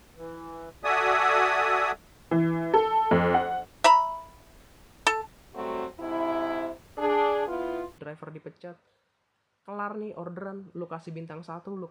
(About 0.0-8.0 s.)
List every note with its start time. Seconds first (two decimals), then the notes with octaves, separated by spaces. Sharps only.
0.17 E3
0.84 F#4 A4 D5 E5 G#5 D#6
2.31 E3
2.74 A4
3.11 F2
3.34 F#5
3.84 E5 A#5 B5
5.07 A4
5.54 F#3 G3 A3 C4 F#4
5.99 G#2 C3 E4
6.98 D4 G#4
7.46 B3 E4 F4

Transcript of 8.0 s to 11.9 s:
driver dipecat. Kelar nih orderan lu kasih bintang satu lu